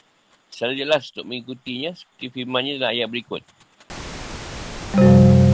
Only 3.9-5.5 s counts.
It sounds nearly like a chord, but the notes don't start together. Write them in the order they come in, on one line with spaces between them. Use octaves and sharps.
G3 C3 F#2 F3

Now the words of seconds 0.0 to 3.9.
secara jelas untuk mengikutinya seperti firmannya dalam ayat berikut.